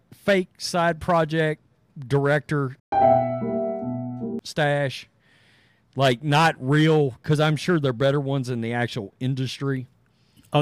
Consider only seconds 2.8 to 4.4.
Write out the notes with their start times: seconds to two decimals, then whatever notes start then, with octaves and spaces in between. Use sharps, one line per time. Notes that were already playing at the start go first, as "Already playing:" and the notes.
2.92 G5
3.01 B2 E5 F#5
3.41 G3 A#3
3.81 B2
4.20 G3 A#3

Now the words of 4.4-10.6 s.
stash. like not real because I'm sure they're better ones in the actual industry. Oh,